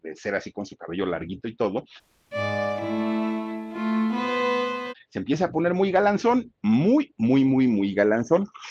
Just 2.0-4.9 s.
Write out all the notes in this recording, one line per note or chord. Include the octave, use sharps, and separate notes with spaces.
G#2 D5
A3 E4
A3 F4
B3 B4 C5